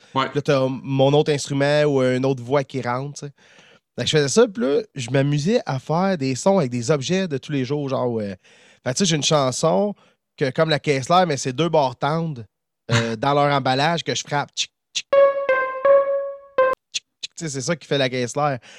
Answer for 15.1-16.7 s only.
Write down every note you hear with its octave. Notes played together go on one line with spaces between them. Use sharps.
C#5
C5
C#5
C5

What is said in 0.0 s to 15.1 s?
Ouais. Puis là, tu as mon autre instrument ou une autre voix qui rentre. tu sais. Fait que je faisais ça, puis là, je m'amusais à faire des sons avec des objets de tous les jours. Genre, ouais. Fait que, tu sais, j'ai une chanson que, comme la Kessler, mais c'est deux barres tendres euh, dans leur emballage que je frappe.